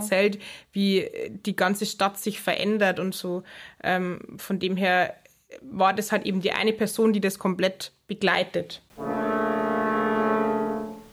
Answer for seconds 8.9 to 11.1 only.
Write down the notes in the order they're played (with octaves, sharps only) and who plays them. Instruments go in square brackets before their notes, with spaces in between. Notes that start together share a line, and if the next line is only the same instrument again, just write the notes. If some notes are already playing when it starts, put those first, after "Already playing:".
[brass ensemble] A#1 C#3 A3